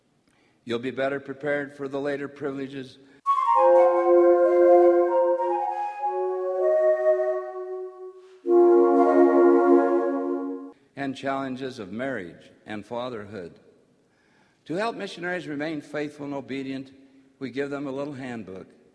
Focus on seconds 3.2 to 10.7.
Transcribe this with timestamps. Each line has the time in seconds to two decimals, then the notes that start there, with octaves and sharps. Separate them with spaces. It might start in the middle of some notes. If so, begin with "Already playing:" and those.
3.27 C#6
3.35 C6
3.45 A#5
3.55 F4 C5 G#5
3.75 F#5
3.96 F#5
4.17 F5
4.43 D#5
4.46 F5
4.66 F5
4.77 F#5
5.08 A#5
5.38 A#5
5.49 G#5
5.58 F#5
5.69 G#5
5.99 F#4 C#5
6.54 C#5
6.60 D#5
8.44 C#4 F4 A#4
8.98 F5
9.04 D#5
9.66 C#5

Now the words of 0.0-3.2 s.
You'll be better prepared for the later privileges